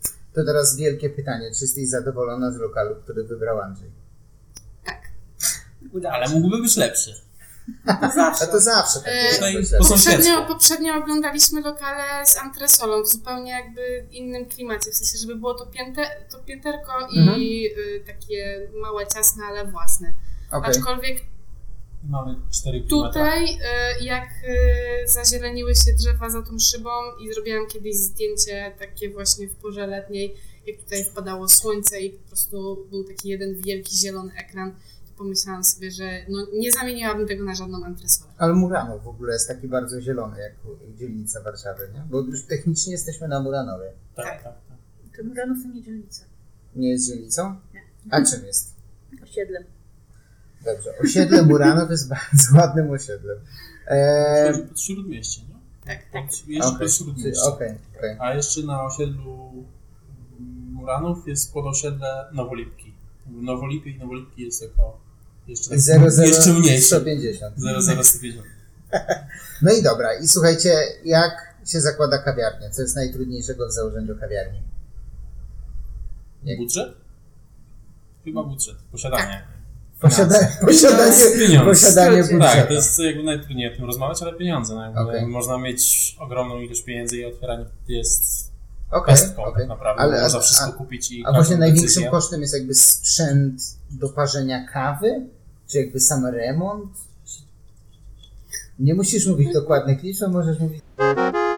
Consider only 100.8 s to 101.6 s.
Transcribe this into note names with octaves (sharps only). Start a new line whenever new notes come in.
C#3 G#4 C5
F#3 C4 F#4 A#4
F4 G#4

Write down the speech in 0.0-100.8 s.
to teraz wielkie pytanie, czy jesteś zadowolona z lokalu, który wybrał Andrzej? Udało Ale się. mógłby być lepszy. To A zawsze. to zawsze tak E, Poprzednio, poprzednio oglądaliśmy lokale z antresolą w zupełnie jakby innym klimacie, w sensie, żeby było to, pięte, to pięterko Mhm. i y, takie małe, ciasne, ale własne. Okej. Aczkolwiek Mamy 4 km. Tutaj, y, jak y, zazieleniły się drzewa za tą szybą i zrobiłam kiedyś zdjęcie takie właśnie w porze letniej, jak tutaj wpadało słońce i po prostu był taki jeden wielki zielony ekran, to pomyślałam sobie, że no, nie zamieniłabym tego na żadną antresolę. Ale Murano w ogóle jest taki bardzo zielony, jak dzielnica Warszawy, nie? Bo już technicznie jesteśmy na Muranowie. Tak, tak. tak. To Muranów to nie dzielnica. Nie jest dzielnicą? Nie. A czym jest? Osiedlem. Dobrze. Osiedle Muranów jest bardzo ładnym osiedlem. Eee, pod Śródmieście, nie? Tak, tak. Pod, jeszcze pod Śródmieście. Okej, okej. A jeszcze na osiedlu Muranów jest podosiedle Nowolipki. Nowolipie i Nowolipki jest jako jeszcze, tak- 00 jeszcze mniejsze. 150. 00 No i dobra, i słuchajcie, jak się zakłada kawiarnia? Co jest najtrudniejszego w założeniu kawiarni? Jak- Budżet? Chyba budżet. Posiadanie. Posiada, Finanse. posiadanie, Pieniądze. posiadanie budżetu. Tak, to jest jakby najtrudniej o tym rozmawiać, ale pieniądze. No, jakby Okej. Można mieć ogromną ilość pieniędzy i otwieranie jest Okej, pestką okej. tak naprawdę. Ale- można a- wszystko a- kupić i A właśnie największym decyzję. kosztem jest jakby sprzęt do parzenia kawy? Czy jakby sam remont? Nie musisz mówić dokładnych liczb, a możesz mówić...